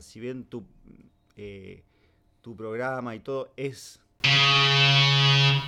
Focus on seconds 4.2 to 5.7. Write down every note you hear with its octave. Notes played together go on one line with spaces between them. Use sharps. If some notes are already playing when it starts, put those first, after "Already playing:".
C#3